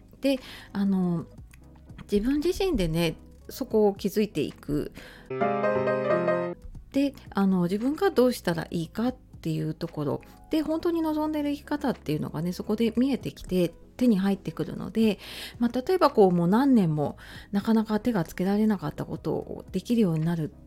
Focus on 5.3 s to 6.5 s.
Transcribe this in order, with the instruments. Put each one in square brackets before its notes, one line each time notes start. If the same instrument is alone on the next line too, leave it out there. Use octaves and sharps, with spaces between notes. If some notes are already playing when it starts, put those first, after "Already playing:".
Already playing: [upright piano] C3
G#3 D5 F5
C5 D#5
C3
C5 D#5
D5
F3 C5 D#5
C5 D#5